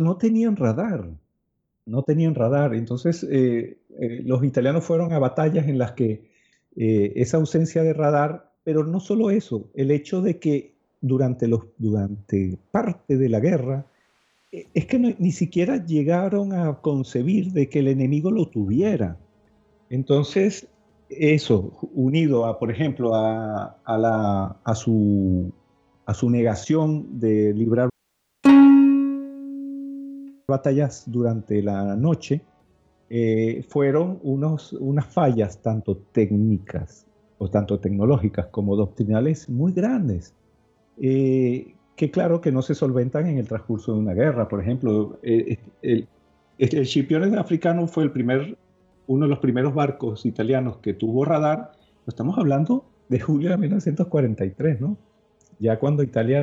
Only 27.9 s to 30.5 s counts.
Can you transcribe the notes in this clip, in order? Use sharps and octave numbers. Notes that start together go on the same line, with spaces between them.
C#4 A#5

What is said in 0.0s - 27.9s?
No tenían radar. No tenían radar. Entonces, eh, eh, los italianos fueron a batallas en las que esa ausencia de radar, pero no solo eso, el hecho de que durante, los, durante parte de la guerra, es que ni siquiera llegaron a concebir de que el enemigo lo tuviera. Entonces, eso, unido a, por ejemplo, a, su, negación de librar